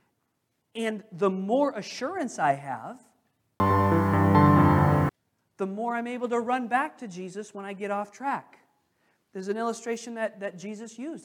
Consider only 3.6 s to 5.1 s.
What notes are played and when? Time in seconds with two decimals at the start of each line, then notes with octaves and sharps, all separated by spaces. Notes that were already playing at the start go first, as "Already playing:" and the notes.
Already playing: G2 A5 C6
3.70 G2
3.92 E3
4.13 G2
4.35 D3 A5 C6
4.56 F2
4.78 D3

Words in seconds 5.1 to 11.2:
the more I'm able to run back to Jesus when I get off track. There's an illustration that, that Jesus used.